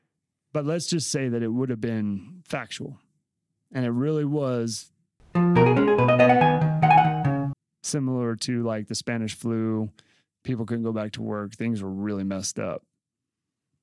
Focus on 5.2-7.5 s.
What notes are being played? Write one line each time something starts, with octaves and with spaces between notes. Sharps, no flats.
F3
B2 A#4
G#4
G#3 C#4
G#4
B2 B4
D#5
B3 D#5
F#5
D#3 G#5
D#3
D#3 F#5
G#5
F#5
D#3
C#3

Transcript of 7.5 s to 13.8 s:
similar to like the Spanish flu. People couldn't go back to work. Things were really messed up